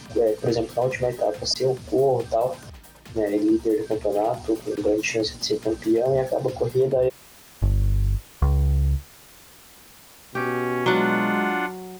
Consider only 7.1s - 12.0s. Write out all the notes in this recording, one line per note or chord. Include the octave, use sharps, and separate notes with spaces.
G1
C#2
B2 C#4 G4
F#3 G#3 D4 F4 F#4 F#5